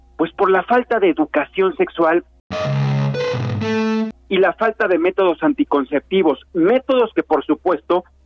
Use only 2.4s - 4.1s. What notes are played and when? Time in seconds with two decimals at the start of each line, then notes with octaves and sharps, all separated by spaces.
2.51 F#2 D#5
2.65 C#2
3.15 B4 C5
3.33 G#2 B2
3.62 A3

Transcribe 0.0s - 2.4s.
pues por la falta de educación sexual